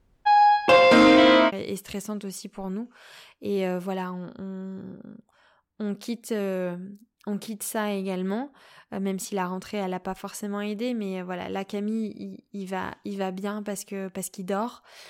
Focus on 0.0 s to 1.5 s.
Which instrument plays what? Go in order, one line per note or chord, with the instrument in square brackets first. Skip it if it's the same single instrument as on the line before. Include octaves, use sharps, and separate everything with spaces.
[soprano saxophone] G#5
[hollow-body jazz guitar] C5 [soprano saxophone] F5 [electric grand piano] E7
[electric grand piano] A#3 C4 D#4
[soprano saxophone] E4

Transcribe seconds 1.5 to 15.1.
et, stressantes aussi pour nous. Et voilà, on, on, on quitte on quitte ça également, euh, même si la rentrée elle a pas forcément aidé, mais euh, voilà, la Camille il, va il va bien parce que parce qu'il dort,